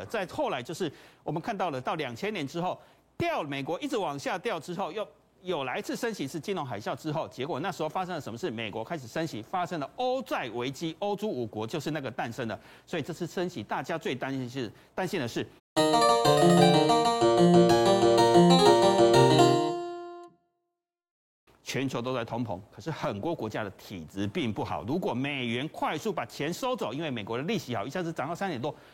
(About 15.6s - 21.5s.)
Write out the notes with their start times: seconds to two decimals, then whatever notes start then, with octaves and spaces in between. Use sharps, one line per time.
15.77 D#3 D#5
15.93 A#3
16.02 D5
16.09 A#3
16.25 D3 C5
16.37 D#5
16.42 F3
16.50 D#5
16.57 D3 G5
16.74 D#3
16.89 A#3
17.05 A#3
17.21 A#2
17.38 F3
17.54 A#2
17.69 A#2 G#5
17.86 G3
18.02 A#2
18.18 A#2 A#4
18.35 F3
18.50 C4
18.59 G#4
18.66 A#2 A#4
18.82 G3
18.98 A#2
19.14 C3 A#4
19.30 D#3
19.39 F4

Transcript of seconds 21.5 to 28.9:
全球都在通膨，可是很多国家的体质并不好。如果美元快速把钱收走，因为美国的利息好，一下子涨到三点多，